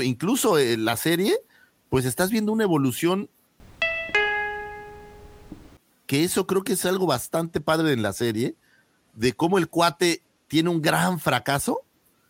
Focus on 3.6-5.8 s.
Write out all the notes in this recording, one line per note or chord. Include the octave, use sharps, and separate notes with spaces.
E5
G#4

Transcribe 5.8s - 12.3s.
que eso creo que es algo bastante padre en la serie, de cómo el cuate tiene un gran fracaso